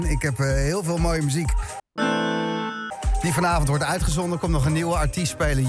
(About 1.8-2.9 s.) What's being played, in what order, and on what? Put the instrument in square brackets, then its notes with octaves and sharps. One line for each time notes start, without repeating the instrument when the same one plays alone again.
[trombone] E3 [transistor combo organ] A3 [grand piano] C4 D4 [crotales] E6 F#6 G6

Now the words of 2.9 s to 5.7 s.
die vanavond wordt uitgezonden. Er komt nog een nieuwe artiest spelen.